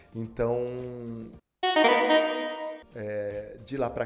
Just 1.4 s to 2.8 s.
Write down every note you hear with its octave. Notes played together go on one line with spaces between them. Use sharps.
F#4
D#4
A#3
B3
D#4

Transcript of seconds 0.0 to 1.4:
Então,